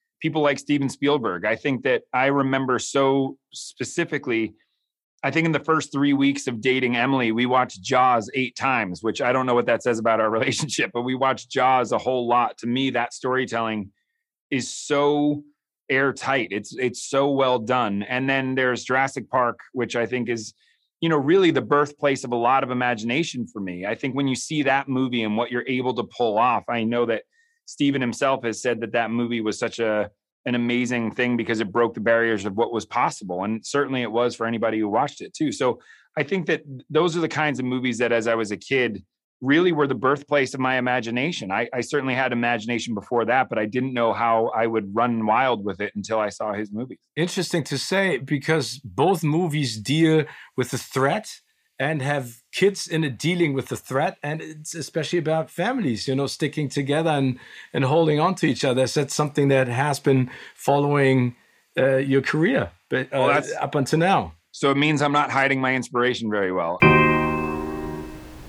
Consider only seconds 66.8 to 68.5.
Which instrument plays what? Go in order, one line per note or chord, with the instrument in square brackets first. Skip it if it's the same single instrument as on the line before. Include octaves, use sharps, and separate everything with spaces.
[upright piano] D#2 F#4 D7 [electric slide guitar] D#4 C5